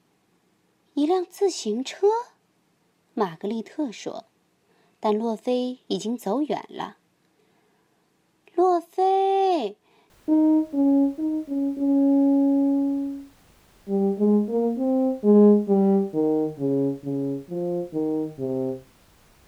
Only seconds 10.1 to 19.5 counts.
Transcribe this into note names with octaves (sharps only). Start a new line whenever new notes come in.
D#4
C#4
D#4
C#4
C#4
G3
G#3
A#3
C4
G#3
G3
D#3
C#3
C#3
F3
D#3
C3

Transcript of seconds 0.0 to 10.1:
一辆自行车，玛格丽特说。但洛菲已经走远了。洛菲，